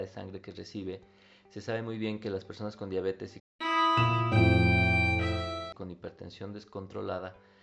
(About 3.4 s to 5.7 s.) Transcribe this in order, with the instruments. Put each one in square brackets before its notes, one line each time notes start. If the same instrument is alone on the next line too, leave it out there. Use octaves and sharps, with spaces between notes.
[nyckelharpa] E4 D#6
[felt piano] A#2 E7
[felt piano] F2 A2 [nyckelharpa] G5
[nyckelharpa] E5